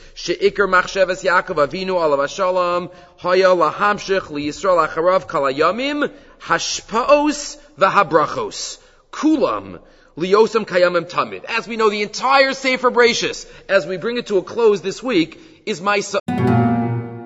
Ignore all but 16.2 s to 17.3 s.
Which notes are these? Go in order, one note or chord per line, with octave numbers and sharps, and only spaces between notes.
B3
B2
A#2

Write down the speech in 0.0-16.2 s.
She'ikr machshavas Yaakov Avinu alav shalom haya lahamshich liyisrael acharav kalayamim hashpaos v'habrachos kulam liyosam kayamim tamid. As we know, the entire Sefer Bereshis, as we bring it to a close this week, is Maisa